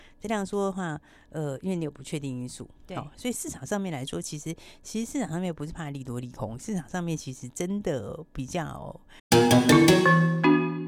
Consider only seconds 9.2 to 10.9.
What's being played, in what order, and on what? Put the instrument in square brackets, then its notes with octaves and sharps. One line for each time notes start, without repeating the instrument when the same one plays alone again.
[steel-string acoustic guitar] A#2 [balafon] B3
[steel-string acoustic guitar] B2
[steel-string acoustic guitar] D3 [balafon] A#4
[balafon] E4
[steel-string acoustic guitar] F#3
[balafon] E3
B3 D4 F#4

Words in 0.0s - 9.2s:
这量缩的话，呃，因为你有不确定因素。对。所以市场上面来说，其实其实市场上面不是怕利多利空，市场上面其实真的比较